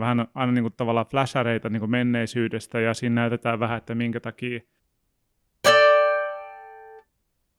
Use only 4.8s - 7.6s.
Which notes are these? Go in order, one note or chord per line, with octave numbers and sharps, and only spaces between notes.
A4 C#5 D5 G5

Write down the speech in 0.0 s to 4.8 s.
vähän aina niin kuin, tavallaan flashareita niin kuin menneisyydestä, ja siinä näytetään vähän, että minkä takia